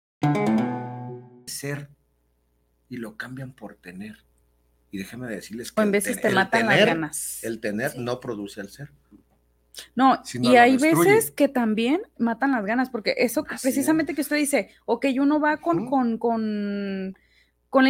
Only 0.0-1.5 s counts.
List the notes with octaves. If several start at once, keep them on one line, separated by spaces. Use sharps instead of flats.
D3
G#3
A2
B2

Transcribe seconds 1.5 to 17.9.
ser y lo cambian por tener. Y déjeme decirles que o en veces te matan las ganas. El tener no produce el ser. No, y hay veces que también matan las ganas, porque eso precisamente que usted dice, ok, uno va con, con, con, con, la